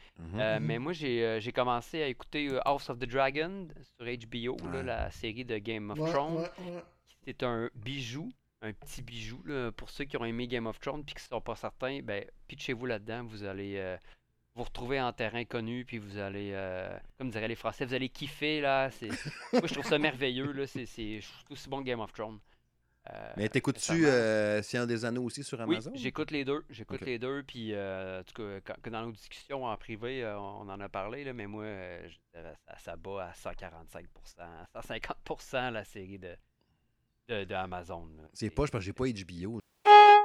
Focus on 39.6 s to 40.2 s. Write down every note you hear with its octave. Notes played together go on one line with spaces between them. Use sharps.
G#4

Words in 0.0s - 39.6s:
Mhm. Euh, mais moi, j'ai euh, commencé à écouter House of the Dragon sur HBO, là, la série de Game of Ouais, Thrones. ouais, ouais. C'est un bijou, un petit bijou. là. Pour ceux qui ont aimé Game of Thrones puis qui ne sont pas certains, ben, pitchez-vous là-dedans. Vous allez euh, vous retrouver en terrain connu, puis vous allez, euh, comme diraient les Français, vous allez kiffer. là. C'est... Moi, je trouve ça merveilleux. Là. C'est, c'est... Je trouve aussi bon que Game of Thrones. Euh, Mais t'écoutes-tu euh, Seigneur des Anneaux aussi sur Oui, Amazon? j'écoute les deux. J'écoute les deux, puis euh, en tout cas, quand- que dans nos discussions en privé, on en a parlé, là, mais moi, euh, je dirais, ça, ça bat à 145%, à 150% la série de, de, de Amazon. C'est pas, je pense que j'ai pas HBO.